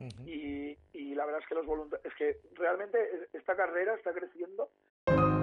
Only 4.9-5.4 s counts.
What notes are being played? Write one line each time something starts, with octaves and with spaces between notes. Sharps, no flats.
G#1 G#2 D#3 G#3 C4 C5
D#6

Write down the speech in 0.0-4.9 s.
y, y la verdad es que los voluntarios, es que realmente esta carrera está creciendo